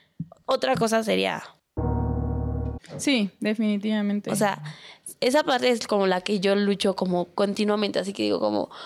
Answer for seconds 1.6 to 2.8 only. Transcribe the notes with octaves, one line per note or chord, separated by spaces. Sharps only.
D1 D#3 A#3 B3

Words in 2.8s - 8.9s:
Sí, definitivamente. o sea, esa parte es como la que yo lucho como continuamente, así que digo como,